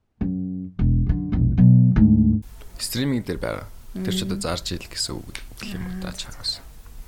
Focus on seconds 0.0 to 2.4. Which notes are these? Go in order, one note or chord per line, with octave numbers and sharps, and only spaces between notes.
F#2
E1
F#2 D3
E1 A#1
B2 F#3
D2 G#2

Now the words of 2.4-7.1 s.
стриминг дээр байгаа тэр ч одоо зарж ийл гэсэн үг юм уу та чагаас